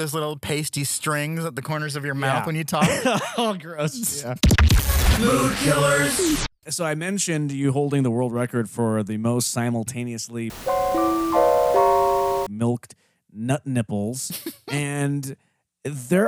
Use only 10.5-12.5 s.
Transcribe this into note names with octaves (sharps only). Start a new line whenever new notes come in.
C5 C#5 F#5 C6
E4 D6
B4 C#5 D#5 F5 A5 C6
G4 C#5 F5 A#5 C6 C#6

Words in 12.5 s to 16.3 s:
milked nut nipples, and there